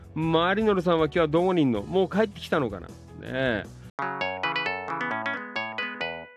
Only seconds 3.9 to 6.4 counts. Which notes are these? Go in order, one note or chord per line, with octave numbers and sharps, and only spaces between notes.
C#3 F#3
F#2 C#5
C#3 E3 B4
B4
F#2 A4
C#3 E3
B3
A2 C#4
C#4
G#3 B3
A2 C#5
G#3 B3 B4
E2 B4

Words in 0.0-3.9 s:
マリノルさんは今日はどこにいんの？もう帰ってきたのかな？ね。